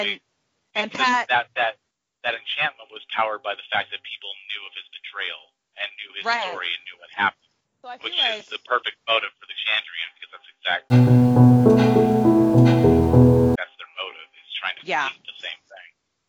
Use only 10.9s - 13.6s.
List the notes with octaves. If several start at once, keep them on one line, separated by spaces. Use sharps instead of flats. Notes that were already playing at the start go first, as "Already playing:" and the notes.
Already playing: B2
B2
B2
A3
A3
E4
B2
E2
B2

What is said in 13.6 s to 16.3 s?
that's their motive is trying to Yeah. the same thing.